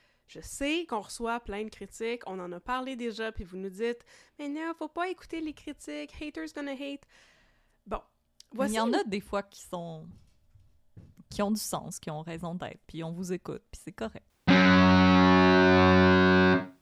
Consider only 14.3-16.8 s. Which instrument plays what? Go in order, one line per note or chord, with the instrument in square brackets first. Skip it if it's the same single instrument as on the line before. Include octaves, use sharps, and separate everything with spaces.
[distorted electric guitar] F#3 C#4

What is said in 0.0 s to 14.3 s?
Je sais qu'on reçoit plein de critiques, on en a parlé déjà, puis vous nous dites Mais non, faut pas écouter les critiques, haters gonna hate. Bon, voici. Il y en a des fois qui sont. qui ont du sens, qui ont raison d'être, puis on vous écoute, puis c'est correct.